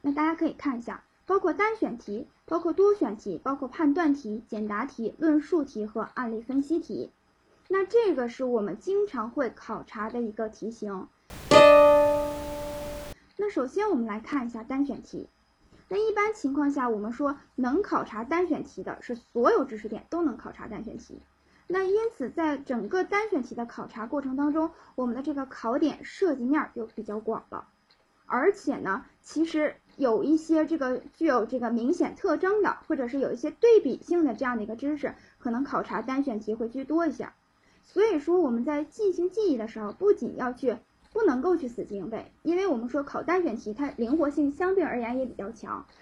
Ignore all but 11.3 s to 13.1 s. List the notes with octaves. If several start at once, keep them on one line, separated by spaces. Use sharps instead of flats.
D4 D#5